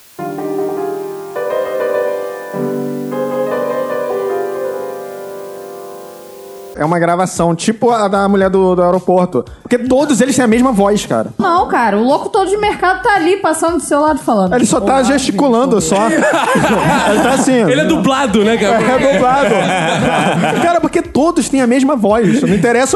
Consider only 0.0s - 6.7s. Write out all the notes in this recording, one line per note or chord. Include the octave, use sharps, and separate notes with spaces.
D#3 G3 D4 F4
D#4 G4
D#4 G4
G4
F4 G#4
B4 D5
C5 D#5
C5 D#5
B4 D5
B4 D5
D3 G3 B3 D4
G#4 C5
G#4 C5
D#5
B4 D5
C5 D#5
B4 D5
G4 B4
F4 G#4
C5
B4
G#4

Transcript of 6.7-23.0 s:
é uma gravação tipo a da mulher do, do aeroporto. Porque todos eles têm a mesma voz, cara. Não, cara, o locutor de mercado tá ali passando do seu lado falando. Ele só tá Olá, gesticulando só. Ele tá assim. Ele é dublado, né, cara? É dublado. cara, porque todos têm a mesma voz. Não interessa